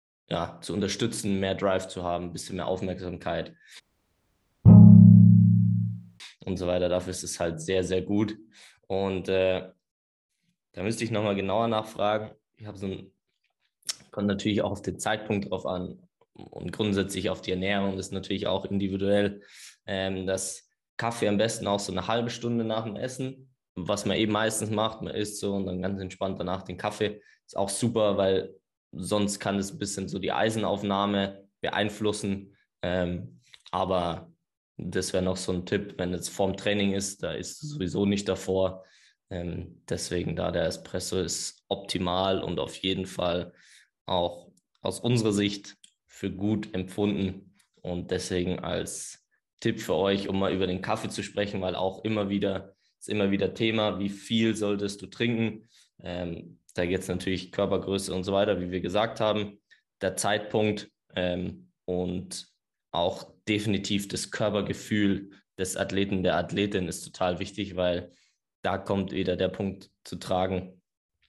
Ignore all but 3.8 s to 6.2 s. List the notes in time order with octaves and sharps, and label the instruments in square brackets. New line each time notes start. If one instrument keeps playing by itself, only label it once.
[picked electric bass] A2 F3 G#3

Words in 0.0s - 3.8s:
ja, zu unterstützen, mehr Drive zu haben, ein bisschen mehr Aufmerksamkeit